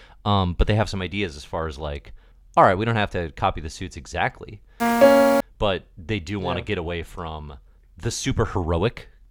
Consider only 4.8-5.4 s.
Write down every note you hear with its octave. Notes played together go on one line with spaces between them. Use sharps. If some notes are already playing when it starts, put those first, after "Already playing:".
Already playing: A#3
C#4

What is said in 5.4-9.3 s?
but they do want to Yeah. get away from the super heroic,